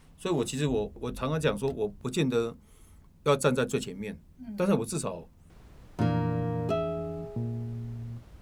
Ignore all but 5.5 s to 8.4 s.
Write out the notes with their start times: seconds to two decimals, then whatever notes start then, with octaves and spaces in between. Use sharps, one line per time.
5.99 F2 A#2 E3 A#3 D4
6.69 G#4 E5
7.36 A#2